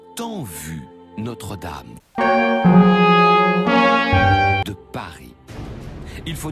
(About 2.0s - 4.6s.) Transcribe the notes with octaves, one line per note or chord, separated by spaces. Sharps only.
A#3 F#4 C#5 G5
F3 F#3 G#4
A#3 C#4
G2 G5